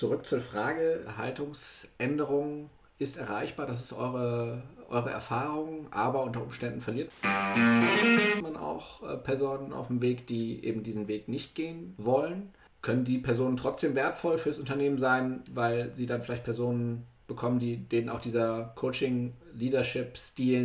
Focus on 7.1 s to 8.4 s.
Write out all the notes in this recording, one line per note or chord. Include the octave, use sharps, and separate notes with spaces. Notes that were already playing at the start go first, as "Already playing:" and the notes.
G2
A#2
F3
G3
G#3
A#3
G#3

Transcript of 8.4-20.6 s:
man auch äh, Personen auf dem Weg, die eben diesen Weg nicht gehen wollen können die Personen trotzdem wertvoll fürs Unternehmen sein, weil sie dann vielleicht Personen bekommen, die, denen auch dieser Coaching-Leadership-Stil